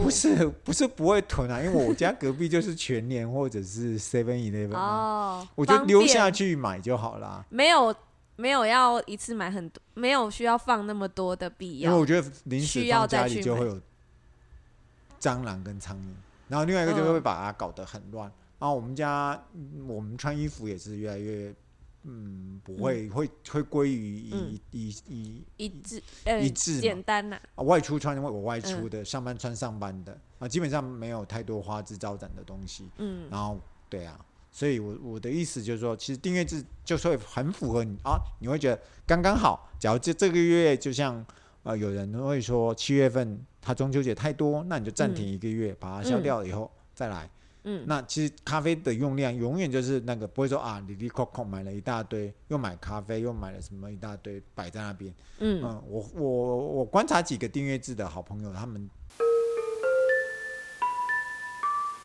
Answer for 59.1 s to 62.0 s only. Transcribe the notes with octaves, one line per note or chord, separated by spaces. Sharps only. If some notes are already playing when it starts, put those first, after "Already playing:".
A#4
A4
C5
A6
B5
A6
D6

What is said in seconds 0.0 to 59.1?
不是，不是不会囤啊，因为我家隔壁就是全年或者是 Seven Eleven 哦，我就溜下去买就好啦。没有，没有要一次买很多，没有需要放那么多的必要。因为我觉得零食放家里就会有。蟑螂跟苍蝇，然后另外一个就会把它搞得很乱。然后我们家，我们穿衣服也是越来越，嗯，不会，会会归于一一一一致，一致简单呐。啊，外出穿我外出的，上班穿上班的，啊，基本上没有太多花枝招展的东西。嗯，然后对啊，所以我我的意思就是说，其实订阅制就是会很符合你啊，你会觉得刚刚好。假如这这个月就像。呃，有人会说七月份他中秋节太多，那你就暂停一个月，嗯、把它消掉了以后、嗯、再来。嗯，那其实咖啡的用量永远就是那个，不会说啊，哩哩抠抠买了一大堆，又买咖啡，又买了什么一大堆摆在那边。嗯，嗯我我我观察几个订阅制的好朋友，他们